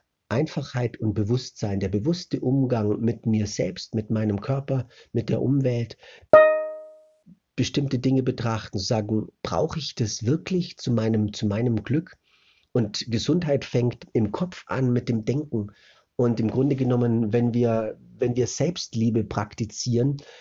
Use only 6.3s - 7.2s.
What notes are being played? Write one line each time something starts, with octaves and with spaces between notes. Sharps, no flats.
D#5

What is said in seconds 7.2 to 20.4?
bestimmte Dinge betrachten, sagen, brauche ich das wirklich zu meinem, zu meinem Glück? Und Gesundheit fängt im Kopf an mit dem Denken. Und im Grunde genommen, wenn wir, wenn wir Selbstliebe praktizieren,